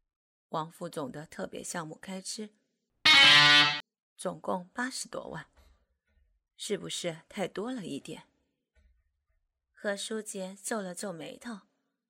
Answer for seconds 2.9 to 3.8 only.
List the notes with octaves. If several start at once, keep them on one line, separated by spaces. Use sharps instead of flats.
D#4
C#4
D3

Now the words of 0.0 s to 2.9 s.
王副总的特别项目开支